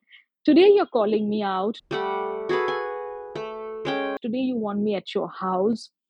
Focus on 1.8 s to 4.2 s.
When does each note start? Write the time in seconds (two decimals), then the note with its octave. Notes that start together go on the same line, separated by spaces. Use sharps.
1.91 G3 A3 F#5
2.49 F#4 G#4 A4 B4
2.68 G#5
3.35 A3
3.85 G#3 C#4 G5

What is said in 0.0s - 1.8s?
today you're calling me out.